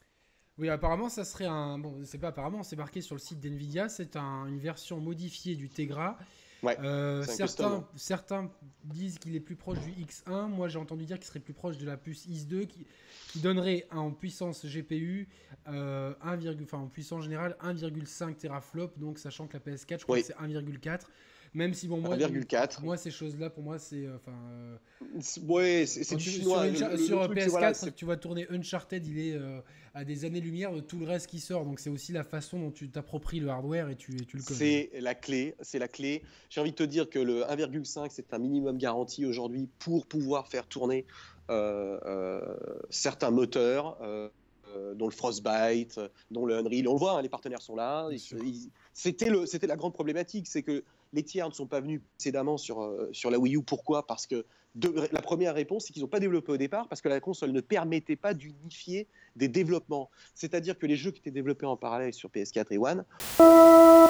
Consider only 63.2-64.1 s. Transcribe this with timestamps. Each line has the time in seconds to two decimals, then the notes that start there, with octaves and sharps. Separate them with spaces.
63.39 E4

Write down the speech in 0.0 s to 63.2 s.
Oui, apparemment, ça serait un. Bon, c'est pas apparemment, c'est marqué sur le site d'NVIDIA, c'est un- une version modifiée du Tegra. Ouais, Euh, un certains, certains disent qu'il est plus proche du X1. Moi, j'ai entendu dire qu'il serait plus proche de la puce X2 qui, qui donnerait en puissance GPU euh, 1, enfin, en puissance générale 1,5 teraflop. Donc, sachant que la PS4, je crois Oui. que c'est 1,4. Même si, bon, moi, 1,4. moi ces choses-là, pour moi, c'est. euh, Enfin. Ouais, c'est du chinois. Sur, Le- Uncha- le- sur le truc, c'est, PS4, voilà, c'est- tu vas tourner Uncharted, il est euh, à des années-lumière de tout le reste qui sort. Donc c'est aussi la façon dont tu t'appropries le hardware et tu, et tu le connais. C'est la clé, c'est la clé. J'ai envie de te dire que le 1,5 c'est un minimum garanti aujourd'hui pour pouvoir faire tourner euh, euh, certains moteurs, euh, dont le Frostbite, dont le Unreal. On le voit, hein, les partenaires sont là. C'était la grande problématique, c'est que les tiers ne sont pas venus précédemment sur euh, sur la Wii U. Pourquoi? Parce que la première réponse, c'est qu'ils n'ont pas développé au départ parce que la console ne permettait pas d'unifier des développements. C'est-à-dire que les jeux qui étaient développés en parallèle sur PS4 et One,